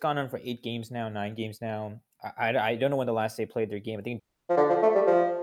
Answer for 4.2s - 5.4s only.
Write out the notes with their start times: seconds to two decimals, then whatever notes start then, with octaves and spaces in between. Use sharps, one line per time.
4.49 F3
4.57 D3
4.69 F3
4.82 A3
4.95 G3
5.07 F3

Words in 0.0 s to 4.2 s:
gone on for eight games now, nine games now. I, I, I don't know when the last they played their game. I think